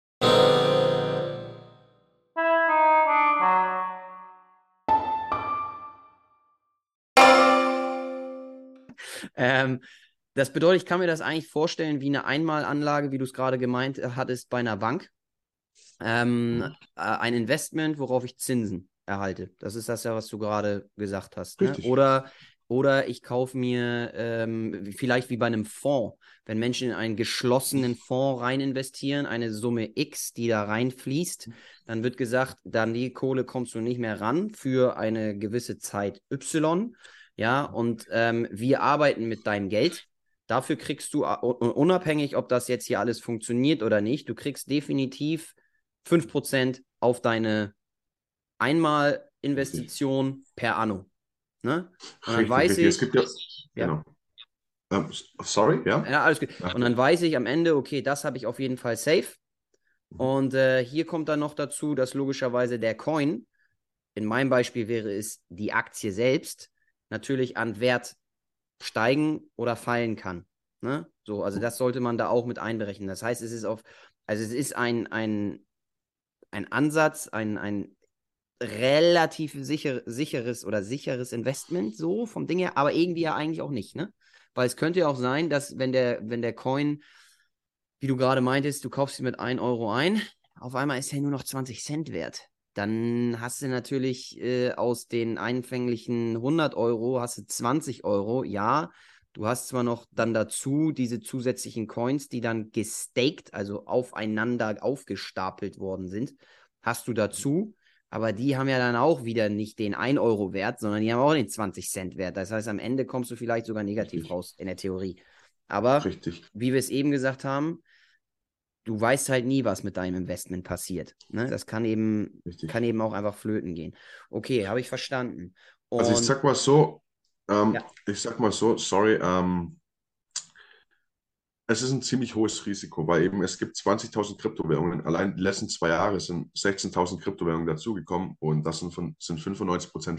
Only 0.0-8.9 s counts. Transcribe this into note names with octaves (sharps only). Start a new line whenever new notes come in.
A#1 D3 G3 B3 C4 D#4
E4
D#4
D4
F#3
A5
D6
C4 F4 D5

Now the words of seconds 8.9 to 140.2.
ähm, das bedeutet, ich kann mir das eigentlich vorstellen wie eine Einmalanlage, wie du es gerade gemeint hattest, bei einer Bank. Ähm, Mhm. äh, ein Investment, worauf ich Zinsen erhalte. Das ist das ja, was du gerade gesagt hast. Ne? Oder, oder ich kaufe mir ähm, vielleicht wie bei einem Fonds, wenn Menschen in einen geschlossenen Fonds rein investieren, eine Summe X, die da reinfließt, dann wird gesagt, dann die Kohle kommst du nicht mehr ran für eine gewisse Zeit Y. Ja, und ähm, wir arbeiten mit deinem Geld. Dafür kriegst du, uh, unabhängig, ob das jetzt hier alles funktioniert oder nicht, du kriegst definitiv 5% auf deine Einmalinvestition per Anno. Ne? Und dann weiß richtig. Es ich, gibt ja, Ja. genau. Ähm, sorry, ja? ja, alles gut. Und dann weiß ich am Ende, okay, das habe ich auf jeden Fall safe. Und äh, hier kommt dann noch dazu, dass logischerweise der Coin, in meinem Beispiel wäre es die Aktie selbst, natürlich an Wert steigen oder fallen kann. Ne? So, also das sollte man da auch mit einberechnen. Das heißt, es ist auf, also es ist ein, ein, ein Ansatz, ein, ein relativ sicher, sicheres oder sicheres Investment, so vom Ding her, aber irgendwie ja eigentlich auch nicht, ne? Weil es könnte ja auch sein, dass wenn der, wenn der Coin, wie du gerade meintest, du kaufst ihn mit 1 Euro ein, auf einmal ist er nur noch 20 Cent wert. Dann hast du natürlich äh, aus den einfänglichen 100 Euro, hast du 20 Euro, ja. Du hast zwar noch dann dazu diese zusätzlichen Coins, die dann gestaked, also aufeinander aufgestapelt worden sind, hast du dazu. Aber die haben ja dann auch wieder nicht den 1 Euro Wert, sondern die haben auch den 20 Cent Wert. Das heißt, am Ende kommst du vielleicht sogar negativ Richtig. raus in der Theorie. Aber Richtig. wie wir es eben gesagt haben, du weißt halt nie, was mit deinem Investment passiert. Ne? Das kann eben, Richtig. kann eben auch einfach flöten gehen. Okay, habe ich verstanden. Und Also ich sag mal so, ähm, Ja. ich sag mal so, sorry, ähm, es ist ein ziemlich hohes Risiko, weil eben es gibt 20.000 Kryptowährungen. Allein die letzten zwei Jahre sind 16.000 Kryptowährungen dazugekommen und das sind, von, sind 95%